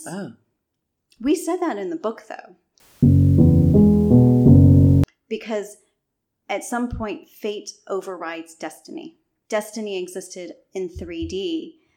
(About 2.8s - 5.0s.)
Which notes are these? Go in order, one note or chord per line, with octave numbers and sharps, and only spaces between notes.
F#1
E2
G#3
B2
F#1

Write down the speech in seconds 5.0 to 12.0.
because at some point fate overrides destiny. Destiny existed in 3D